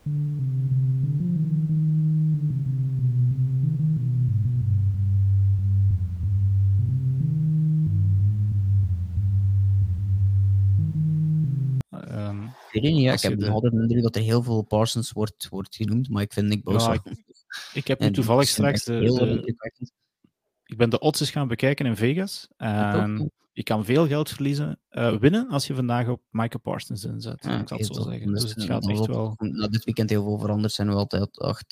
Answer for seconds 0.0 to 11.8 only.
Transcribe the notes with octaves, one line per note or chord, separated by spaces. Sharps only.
D3
C3
C3
D3
F3
D#3
D#3
D3
C3
C3
B2
C3
D#3
D#3
B2
G#2
B2
G2
G2
G2
F2
G2
B2
C3
D#3
G2
G#2
G2
F2
G2
F2
G2
D#3
D#3
C3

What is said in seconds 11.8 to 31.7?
Hè? Um, ik weet niet, ja, ik heb de... altijd de indruk dat er heel veel Parsons wordt, wordt genoemd, maar ik vind Nick Bosa... Ja, ik, ik, heb nu toevallig straks de, de, ik ben de odds gaan bekijken in Vegas. En je kan veel geld verliezen, uh, winnen als je vandaag op Michael Parsons inzet. Ja, ik zal het zo zeggen. Dus het gaat echt wel. Na dit weekend heel veel veranderd zijn we altijd acht.